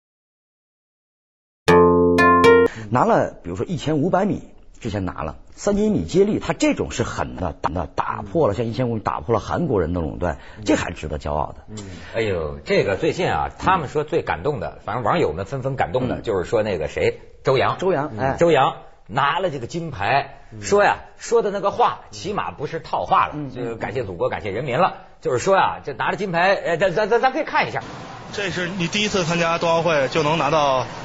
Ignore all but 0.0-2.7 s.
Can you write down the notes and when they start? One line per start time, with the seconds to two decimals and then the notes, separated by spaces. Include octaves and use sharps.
1.68 F2
2.18 F4
2.44 A#4